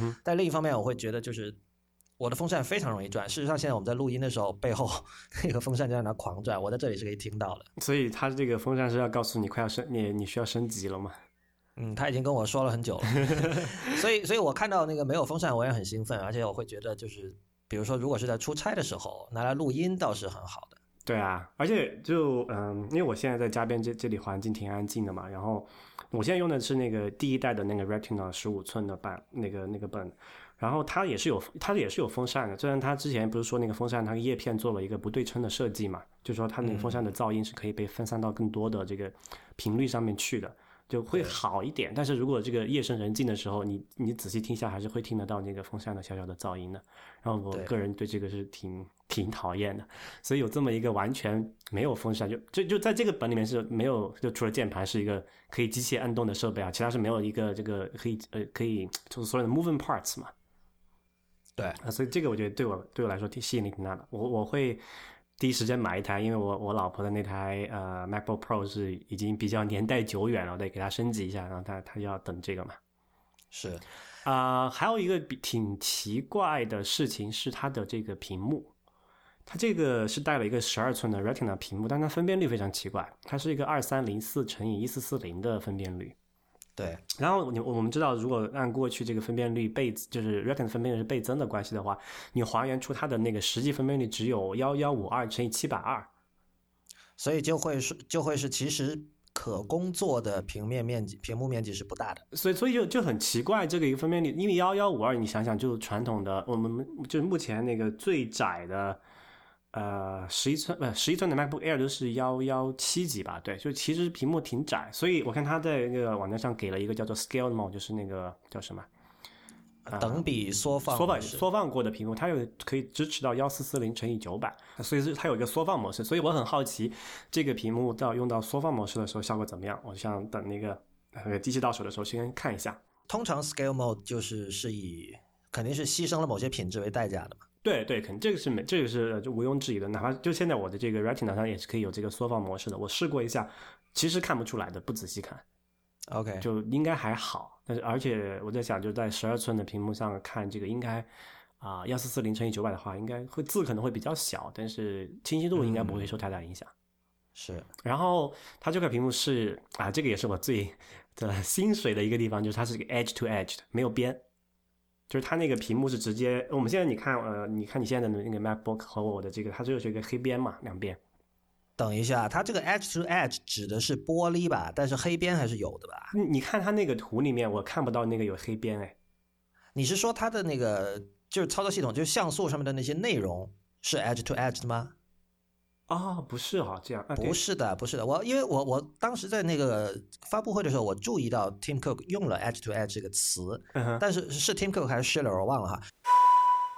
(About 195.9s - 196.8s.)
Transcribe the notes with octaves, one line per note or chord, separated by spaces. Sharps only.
B5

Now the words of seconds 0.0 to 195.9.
但另一方面，我会觉得就是我的风扇非常容易转。事实上，现在我们在录音的时候，背后那个风扇就在那狂转，我在这里是可以听到的。所以，它这个风扇是要告诉你快要升你你需要升级了吗？嗯，他已经跟我说了很久了。所以，所以我看到那个没有风扇，我也很兴奋，而且我会觉得就是，比如说，如果是在出差的时候拿来录音，倒是很好的。对啊，而且就嗯，因为我现在在家边这这里环境挺安静的嘛，然后 我现在用的是那个第一代的那个 Retina 十五寸的版，那个那个本，然后它也是有它也是有风扇的，虽然它之前不是说那个风扇它叶片做了一个不对称的设计嘛，就说它那个风扇的噪音是可以被分散到更多的这个频率上面去的。就会好一点，但是如果这个夜深人静的时候，你你仔细听一下，还是会听得到那个风扇的小小的噪音的。然后我个人对这个是挺挺讨厌的，所以有这么一个完全没有风扇，就就就在这个本里面是没有，就除了键盘是一个可以机械按动的设备啊，其他是没有一个这个可以呃可以就是所有的 moving parts 嘛。对啊，所以这个我觉得对我对我来说挺吸引力挺大的，我我会。第一时间买一台，因为我我老婆的那台呃 MacBook Pro 是已经比较年代久远了，我得给她升级一下，然后她她要等这个嘛。是啊，还有一个挺奇怪的事情是它的这个屏幕，它这个是带了一个十二寸的 Retina 屏幕，但它分辨率非常奇怪，它是一个二三零四乘以一四四零的分辨率。对，然后你我们知道，如果按过去这个分辨率倍，就是 r e c o n 分辨率是倍增的关系的话，你还原出它的那个实际分辨率只有幺幺五二乘以七百二。所以就会是就会是其实可工作的平面面积屏幕面积是不大的。所以所以就就很奇怪这个一个分辨率，因为幺幺五二，你想想，就传统的我们就是目前那个最窄的。呃，十一寸不十一寸的 MacBook Air 都是幺幺七级吧？对，就其实屏幕挺窄，所以我看他在那个网站上给了一个叫做 Scale Mode，就是那个叫什么 等比缩放缩放缩放过的屏幕，它有可以支持到幺四四零乘以九百，所以是它有一个缩放模式。所以我很好奇，这个屏幕到用到缩放模式的时候效果怎么样？我想等那个那个机器到手的时候先看一下。通常 Scale Mode 就是是以 肯定是牺牲了某些品质为代价的嘛。对对，肯定这个是没，这个是就毋庸置疑的。哪怕就现在我的这个 Retina 上也是可以有这个缩放模式的，我试过一下，其实看不出来的，不仔细看。OK，就应该还好。但是而且我在想，就在十二寸的屏幕上看这个，应该啊幺四四零乘以九百的话，应该会字可能会比较小，但是清晰度应该不会受太大影响。是。然后它这块屏幕是啊，这个也是我最 的 心水的一个地方，就是它是一个 Edge to Edge 的，没有边。就是它那个屏幕是直接，我们现在你看，呃，你看你现在的那个 MacBook 和我的这个，它就是一个黑边嘛，两边。等一下，它这个 Edge to Edge 指的是玻璃吧？但是黑边还是有的吧？你你看它那个图里面，我看不到那个有黑边哎。你是说它的那个就是操作系统，就是像素上面的那些内容是 Edge to Edge 的吗？啊，不是哈，这样不是的，不是的。我因为我我当时在那个 发布会的时候，我注意到 Tim Cook 用了 Edge to Edge 这个词，但是是 Tim Cook 还是 Schiller 我忘了哈。